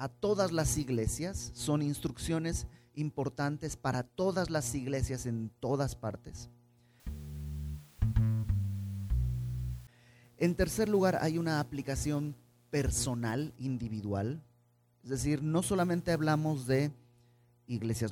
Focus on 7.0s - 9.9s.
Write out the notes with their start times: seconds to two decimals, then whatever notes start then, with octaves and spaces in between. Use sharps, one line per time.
7.07 D2
8.02 A2
8.16 A2
8.49 G2
9.10 B1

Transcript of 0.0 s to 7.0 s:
a todas las iglesias, son instrucciones importantes para todas las iglesias en todas partes.